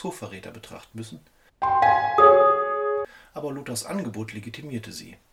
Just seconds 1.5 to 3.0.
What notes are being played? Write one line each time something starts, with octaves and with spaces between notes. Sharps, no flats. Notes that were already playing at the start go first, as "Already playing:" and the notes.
G5 C6
F5 G#5
G#4 C#5 D#6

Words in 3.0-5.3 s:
aber Luthers Angebot legitimierte sie,